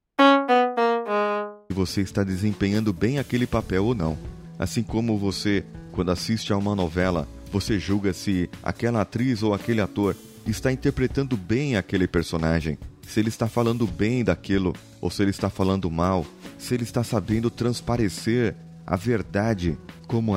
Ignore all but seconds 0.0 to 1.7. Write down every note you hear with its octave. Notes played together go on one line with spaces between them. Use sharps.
C#4
B3
A#3
G#3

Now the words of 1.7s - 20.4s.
você está desempenhando bem aquele papel ou não. Assim como você, quando assiste a uma novela, você julga se aquela atriz ou aquele ator está interpretando bem aquele personagem, se ele está falando bem daquilo ou se ele está falando mal, se ele está sabendo transparecer a verdade como